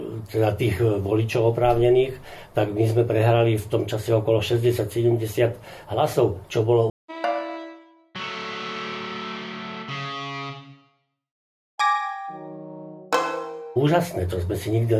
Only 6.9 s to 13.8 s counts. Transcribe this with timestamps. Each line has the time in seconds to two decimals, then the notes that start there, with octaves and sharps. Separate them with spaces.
7.09 E4
7.24 D5 F5
8.16 F#3 A3
9.88 C#3
11.79 G5 G#5 D6 A#6
12.29 D#3 F#3
13.13 E3 A#4 C5 G5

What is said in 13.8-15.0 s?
úžasné, to sme si nikto,